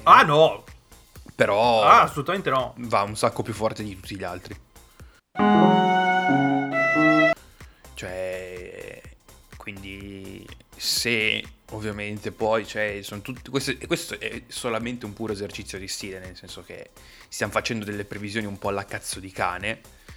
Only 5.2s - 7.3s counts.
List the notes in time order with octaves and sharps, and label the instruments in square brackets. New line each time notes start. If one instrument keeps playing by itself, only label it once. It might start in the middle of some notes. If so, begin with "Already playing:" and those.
[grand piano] G#3 [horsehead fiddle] F#5
[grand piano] E3
F#3
C#3
[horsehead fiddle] E5
[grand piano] D#3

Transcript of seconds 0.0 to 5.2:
Ah no, però... Ah, assolutamente no. Va un sacco più forte di tutti gli altri.